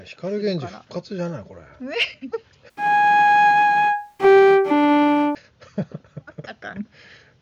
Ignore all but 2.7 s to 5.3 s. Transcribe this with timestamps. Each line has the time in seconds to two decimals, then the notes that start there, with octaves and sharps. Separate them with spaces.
2.81 G#5
4.21 G4
4.67 D4